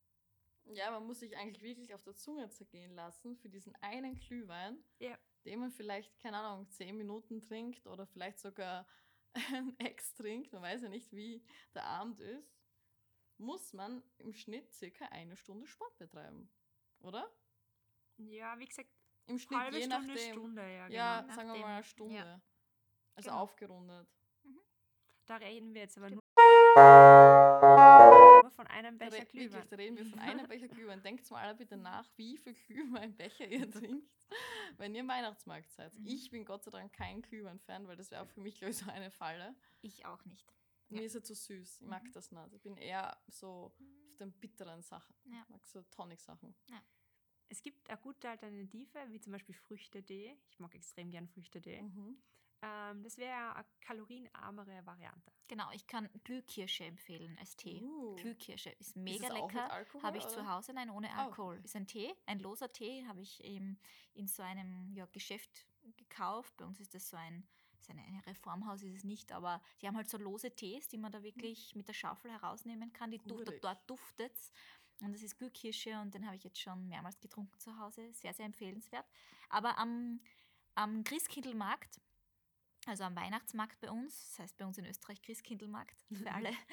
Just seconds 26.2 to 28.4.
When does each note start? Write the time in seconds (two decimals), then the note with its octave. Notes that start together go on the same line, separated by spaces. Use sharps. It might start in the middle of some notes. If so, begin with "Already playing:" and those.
26.38 A#4
26.76 C#3
27.62 C#3
27.77 C#4
27.99 A#2
28.11 B4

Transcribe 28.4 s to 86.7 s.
nur von einem Da Becher wirklich, Glühwein. da reden wir von einem Becher Glühwein. Denkt mal alle bitte nach, wie viel Glühweinbecher ihr trinkt, wenn ihr im Weihnachtsmarkt seid. Mhm. Ich bin Gott sei Dank kein Glühwein-Fan, weil das wäre auch für mich, glaube ich, so eine Falle. Ich auch nicht. Mir ist er zu süß. Ich mag Mhm. das nicht. Ich bin eher so auf den bitteren Sachen. Ja. Ich mag so Tonic-Sachen. Es gibt eine gute Alternative, wie zum Beispiel Früchtetee. Ich mag extrem gern Früchtetee. Mhm. Ähm, das wäre eine kalorienarmere Variante. Genau, ich kann Glühkirsche empfehlen als Tee. Uh. Glühkirsche ist Ist mega mit lecker. Habe ich oder? zu Hause, nein, ohne Ah, Alkohol. Ist ein Tee, ein loser Tee, habe ich eben in so einem ja, Geschäft gekauft. Bei uns ist das so ein, so eine, ein Reformhaus ist es nicht, aber die haben halt so lose Tees, die man da wirklich mit der Schaufel herausnehmen kann. Die duftet, dort duftet es. Und das ist Glühkirsche und den habe ich jetzt schon mehrmals getrunken zu Hause. Sehr, sehr empfehlenswert. Aber am, am Christkindlmarkt also am Weihnachtsmarkt bei uns, das heißt bei uns in Österreich Christkindlmarkt für alle